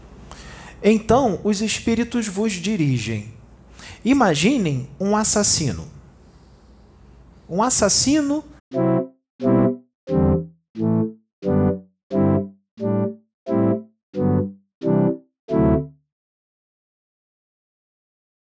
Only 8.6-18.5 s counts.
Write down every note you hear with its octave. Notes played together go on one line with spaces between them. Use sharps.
C3 F#3 C4 E4
B2 G3 C4 E4
E2 D3 G3 C4
A2 E3 A3
F#2 D3 G3 B3 D4
G2 D3 G3 C4 E4
A2 G3 D4
A2 G3 C4 E4
G2 D3 F#3 B3
C3 E3 G3 D4
D2 C3 F#3 A3 E4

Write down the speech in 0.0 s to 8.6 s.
Então os espíritos vos dirigem. Imaginem um assassino. Um assassino